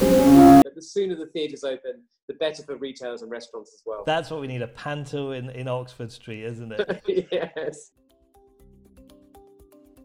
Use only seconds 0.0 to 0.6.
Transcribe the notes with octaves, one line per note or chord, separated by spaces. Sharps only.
G#3 C4
C#4
C#3
F4